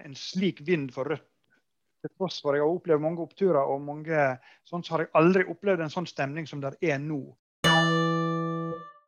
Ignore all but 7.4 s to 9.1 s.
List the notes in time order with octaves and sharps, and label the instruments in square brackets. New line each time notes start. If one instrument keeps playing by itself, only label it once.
[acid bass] E3 [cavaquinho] D5